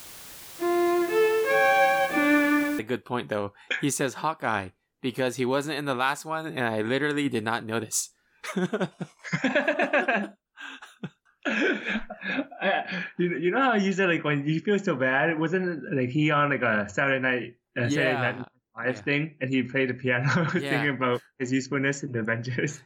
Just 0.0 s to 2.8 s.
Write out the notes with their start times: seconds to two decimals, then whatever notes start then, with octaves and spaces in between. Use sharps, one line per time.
0.60 F4
1.10 A4
1.46 C#5 G5
2.11 D4 D5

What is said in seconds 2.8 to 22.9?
a good point, though. He says Hawkeye because he wasn't in the last one, and I literally did not notice. I, you, you know how you said like when you feel so bad, wasn't like he on like a Saturday night uh, Saturday Yeah. night live Yeah. thing, and he played the piano, Yeah. thinking about his usefulness in the Avengers.